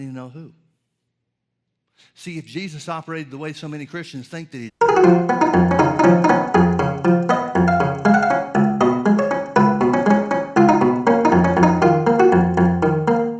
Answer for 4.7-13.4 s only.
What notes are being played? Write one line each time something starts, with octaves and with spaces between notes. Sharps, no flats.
A#4
G#4
F#4
F3 F4
B3
D#4
F2
C#4
C#3 D#4
D#4
F3 C#4
D#4
B3 C#4
F2 G#4
C#3
F3
B3 D#5
F2
F5
C#3
G#3 F5
F#5
F5
C#4
C#2
B2 D#5
G#3
C#5
C#4
C#2 B4
B2
C#4
G#3 C#4
C#4
C#2 F4
D#4
B2
A#3 C#4
D#4
F2
C#4
F2
D#4
D#3 F4
A#3
F#4
F2
F2
D#3
A#3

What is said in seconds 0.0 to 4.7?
he know who? See, if Jesus operated the way so many Christians think that he